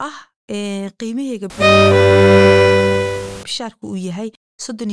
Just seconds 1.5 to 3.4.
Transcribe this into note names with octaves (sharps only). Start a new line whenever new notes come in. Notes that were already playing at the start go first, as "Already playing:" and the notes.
G2 G3 D#5
B4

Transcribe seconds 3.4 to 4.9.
bishaarka uu yahay soddon